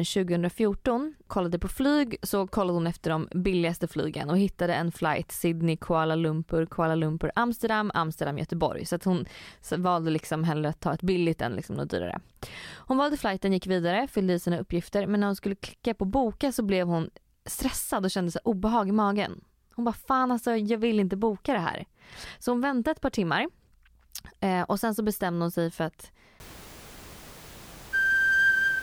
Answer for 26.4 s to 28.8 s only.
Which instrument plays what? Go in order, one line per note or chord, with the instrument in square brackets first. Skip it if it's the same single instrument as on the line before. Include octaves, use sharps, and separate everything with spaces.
[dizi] G6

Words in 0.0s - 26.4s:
2014 kollade på flyg så kollade hon efter de billigaste flygen och hittade en flight Sydney, Kuala Lumpur, Kuala Lumpur, Amsterdam, Amsterdam, Göteborg. Så att hon valde liksom hellre att ta ett billigt än liksom något dyrare. Hon valde flighten, gick vidare, fyllde i sina uppgifter men när hon skulle klicka på boka så blev hon stressad och kände så obehag i magen. Hon bara fan alltså jag vill inte boka det här. Så hon väntade ett par timmar eh, och sen så bestämde hon sig för att